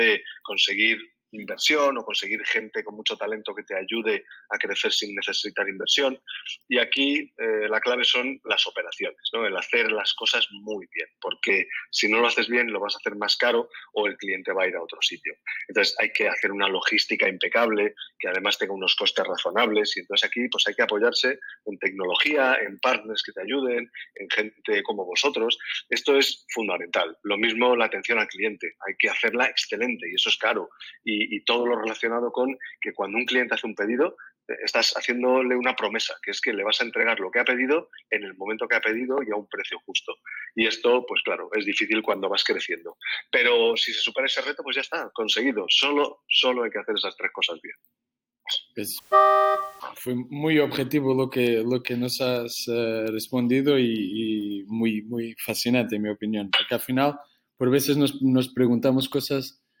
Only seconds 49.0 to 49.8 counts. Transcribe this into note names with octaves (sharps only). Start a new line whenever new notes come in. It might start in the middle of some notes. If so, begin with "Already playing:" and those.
G4 D#5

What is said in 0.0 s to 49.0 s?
de conseguir inversión o conseguir gente con mucho talento que te ayude a crecer sin necesitar inversión. Y aquí eh, la clave son las operaciones, ¿no? el hacer las cosas muy bien, porque si no lo haces bien lo vas a hacer más caro o el cliente va a ir a otro sitio. Entonces hay que hacer una logística impecable que además tenga unos costes razonables y entonces aquí pues hay que apoyarse en tecnología, en partners que te ayuden, en gente como vosotros. Esto es fundamental. Lo mismo la atención al cliente, hay que hacerla excelente y eso es caro. Y y, todo lo relacionado con que cuando un cliente hace un pedido, estás haciéndole una promesa, que es que le vas a entregar lo que ha pedido en el momento que ha pedido y a un precio justo. Y esto, pues claro, es difícil cuando vas creciendo. Pero si se supera ese reto, pues ya está, conseguido. Solo, solo hay que hacer esas tres cosas bien.